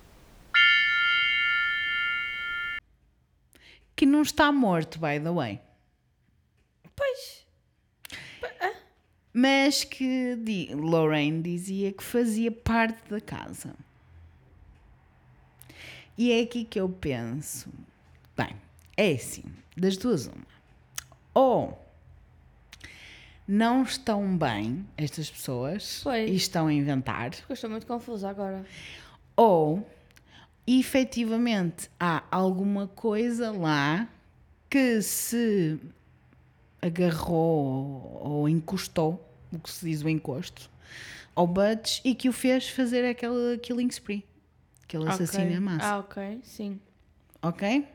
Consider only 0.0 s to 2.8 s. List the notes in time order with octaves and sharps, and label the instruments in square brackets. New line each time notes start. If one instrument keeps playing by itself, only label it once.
[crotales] F6 A6 C7 C#7 F7 G7